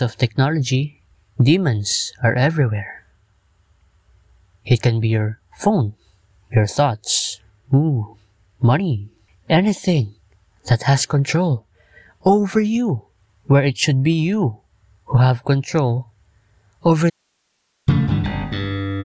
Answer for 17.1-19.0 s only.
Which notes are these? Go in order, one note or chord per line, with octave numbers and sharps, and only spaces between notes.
C#3 F3 F#3 A3
G2 D3 E3 G3
G1 C#3
G2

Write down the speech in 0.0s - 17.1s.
of technology, demons are everywhere. It can be your phone, your thoughts, ooh, money, anything that has control over you, where it should be you who have control over